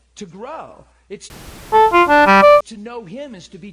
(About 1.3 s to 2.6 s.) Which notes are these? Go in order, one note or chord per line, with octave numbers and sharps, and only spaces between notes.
A4
F4
D4
G3
D5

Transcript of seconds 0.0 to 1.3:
to grow, it's